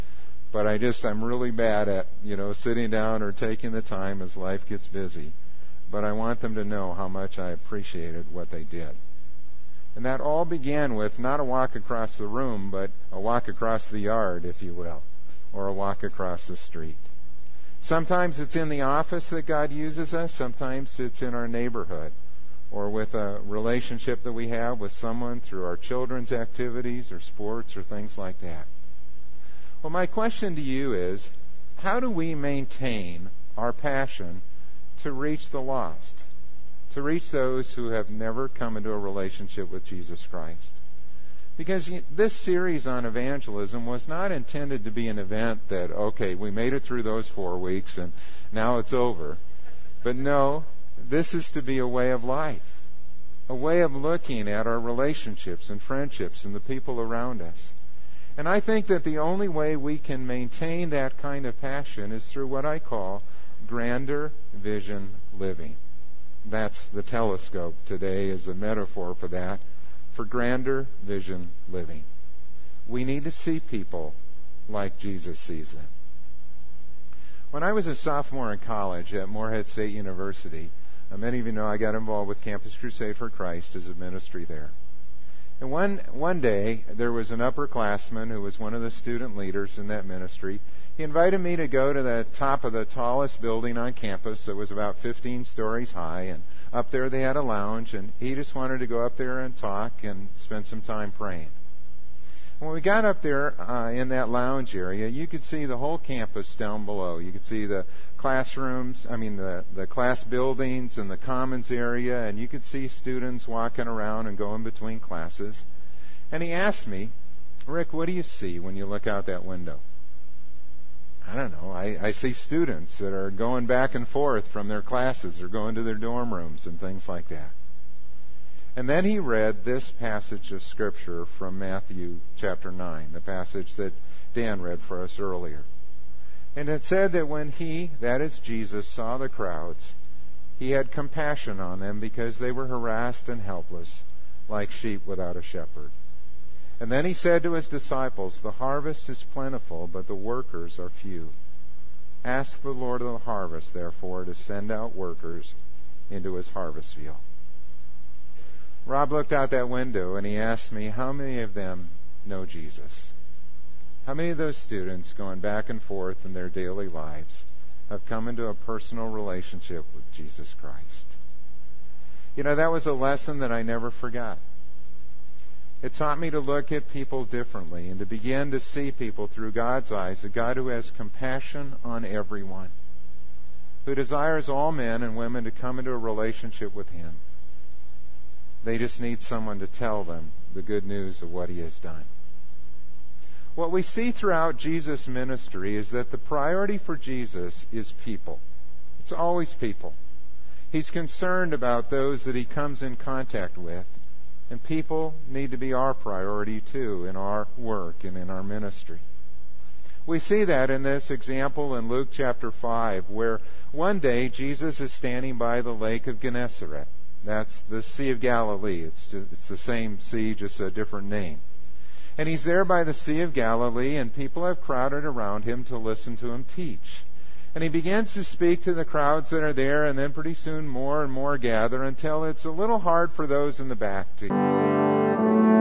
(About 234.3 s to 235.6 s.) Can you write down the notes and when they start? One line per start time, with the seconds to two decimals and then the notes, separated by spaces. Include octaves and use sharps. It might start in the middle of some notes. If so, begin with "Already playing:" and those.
Already playing: G2 D3 G3 B3
234.61 A3
235.15 B1 A2 F#3 A3